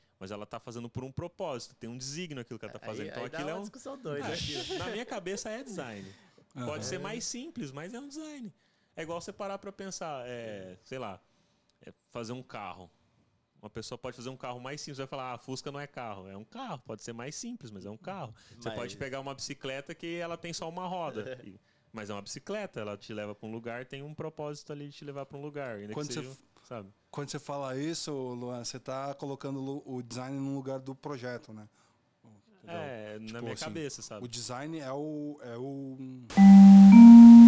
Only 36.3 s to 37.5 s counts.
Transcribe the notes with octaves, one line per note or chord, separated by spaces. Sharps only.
G3
A#3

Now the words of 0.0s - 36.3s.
mas ela está fazendo por um propósito, tem um desígnio aquilo que ela está fazendo. Aí, então aí aquilo é uma é um discussão doida. Na minha cabeça é design. Uhum. Pode ser mais simples, mas é um design. É igual você parar para pensar, é, sei lá, é fazer um carro. Uma pessoa pode fazer um carro mais simples, vai falar, ah, Fusca não é carro. É um carro, pode ser mais simples, mas é um carro. Você mas... pode pegar uma bicicleta que ela tem só uma roda. mas é uma bicicleta, ela te leva para um lugar, tem um propósito ali de te levar para um lugar. Ainda Quando que seja, você sabe? Quando você fala isso, Luan, você está colocando o design no lugar do projeto, né? Entendeu? É, tipo, na minha assim, cabeça, sabe? O design é o, é o,